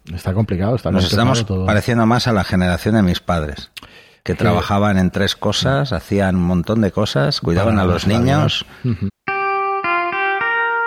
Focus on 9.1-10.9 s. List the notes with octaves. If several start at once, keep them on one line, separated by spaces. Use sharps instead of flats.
G4
F4
G4
A#4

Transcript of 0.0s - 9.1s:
está complicado, está Nos estamos todo. pareciendo más a la generación de mis padres. Que trabajaban en tres cosas, hacían un montón de cosas, cuidaban a los niños